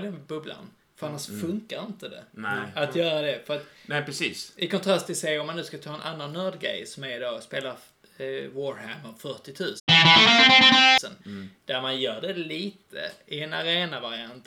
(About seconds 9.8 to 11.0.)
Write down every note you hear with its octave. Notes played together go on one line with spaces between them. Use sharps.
E3
E3
A3
A#3
C4
C4
C4
C4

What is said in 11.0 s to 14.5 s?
000. Där man gör det lite i en arena-variant,